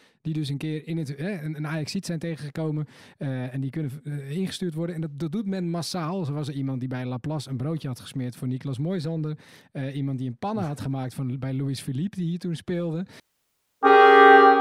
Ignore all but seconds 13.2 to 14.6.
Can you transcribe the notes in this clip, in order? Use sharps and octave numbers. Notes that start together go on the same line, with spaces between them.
C#4 G4 G#4 A#4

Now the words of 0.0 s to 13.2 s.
Die dus een keer in het, hè, een, een ajax zijn tegengekomen. eh, en die kunnen eh, ingestuurd worden. En dat, dat doet men massaal. Zo was er iemand die bij Laplace een broodje had gesmeerd voor Niklas Mooisander. Eh, iemand die een pannen had gemaakt van, bij Louis Philippe, die hier toen speelde.